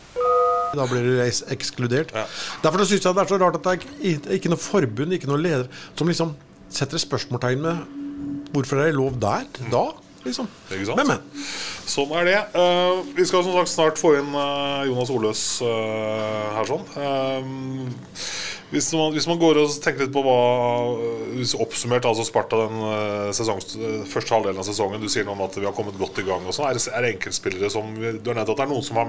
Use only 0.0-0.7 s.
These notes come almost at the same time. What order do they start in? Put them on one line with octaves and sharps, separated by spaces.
B4 D#6 F5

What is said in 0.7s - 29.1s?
Da blir du ekskludert. ekskludert. Derfor syns jeg det er så rart at det er ikke, ikke noe forbund, ikke noe leder, som liksom setter spørsmålstegn med hvorfor er det lov der, da? Liksom. Men, men. Sånn er det. Uh, vi skal som sagt snart få inn uh, Jonas Oløs uh, her sånn. Hvis, man, hvis man går og tenker litt på hva hvis Oppsummert altså Sparta den eh, sesong, første halvdelen av sesongen. Du sier noe om at vi har kommet godt i gang. Og sånn. er, det, er det enkeltspillere som Du har nevnt at det er noen som har